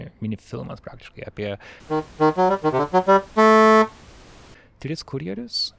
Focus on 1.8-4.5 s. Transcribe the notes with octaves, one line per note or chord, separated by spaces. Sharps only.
D#3
D#3
F#3
G3
D#3
C3
D3
F#3
G3
A3